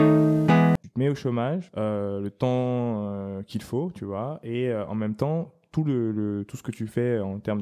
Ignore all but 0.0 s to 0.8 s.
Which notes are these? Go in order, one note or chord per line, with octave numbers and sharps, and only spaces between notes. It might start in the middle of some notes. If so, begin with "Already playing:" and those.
Already playing: D#3 A3 D#4 A4 C#5
E3 G#3 B3